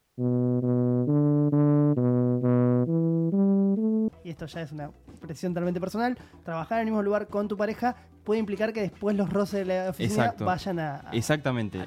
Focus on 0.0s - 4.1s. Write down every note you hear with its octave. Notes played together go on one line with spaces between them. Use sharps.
B2
B2
D3
D3
B2
B2
E3
G3
A3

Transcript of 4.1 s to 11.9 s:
y esto ya es una presión totalmente personal, trabajar en el mismo lugar con tu pareja puede implicar que después los roces de la oficina Exacto. vayan a... a- Exactamente.